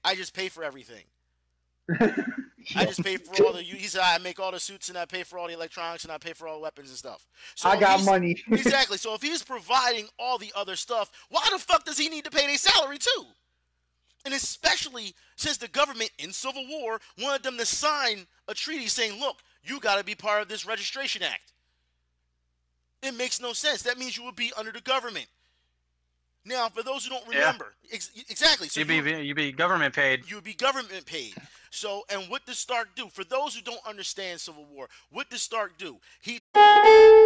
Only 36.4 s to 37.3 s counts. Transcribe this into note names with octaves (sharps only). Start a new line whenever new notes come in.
G#4
A4